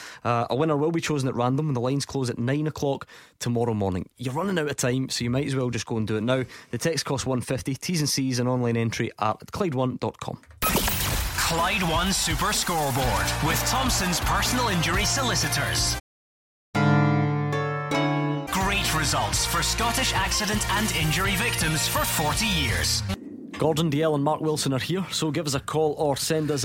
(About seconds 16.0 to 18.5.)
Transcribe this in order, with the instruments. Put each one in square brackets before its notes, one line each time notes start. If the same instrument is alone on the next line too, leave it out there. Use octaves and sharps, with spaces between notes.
[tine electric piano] G#2 F5 B5 [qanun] D3
[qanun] A4 [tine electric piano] C#5
[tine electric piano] D3 C#4 E4 [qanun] C#5 F#5